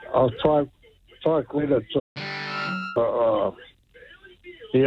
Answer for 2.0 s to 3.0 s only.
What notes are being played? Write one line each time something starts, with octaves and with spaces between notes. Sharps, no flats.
D3 G3
E6 F6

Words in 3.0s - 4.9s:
uh, the